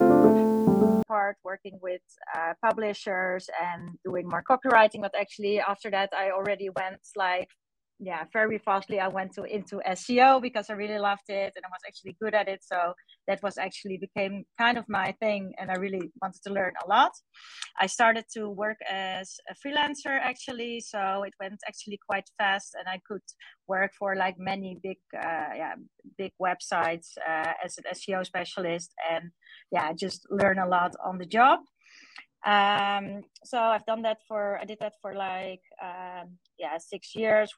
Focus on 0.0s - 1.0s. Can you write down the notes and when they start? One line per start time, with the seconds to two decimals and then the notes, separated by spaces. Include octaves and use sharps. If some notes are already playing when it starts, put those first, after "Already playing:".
Already playing: A3 C4 F4
0.10 D4
0.24 A3
0.67 G3
0.81 A3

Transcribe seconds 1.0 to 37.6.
part working with uh, publishers and doing more copywriting. But actually after that i already went like yeah very fastly i went to into seo because i really loved it and i was actually good at it. So that was actually became kind of my thing and i really wanted to learn a lot. I started to work as a freelancer actually. So it went actually quite fast and i could work for like many big uh, yeah big websites uh, as an seo specialist and yeah just learn a lot on the job. Um, so I've done that for I did that for like um, yeah six years,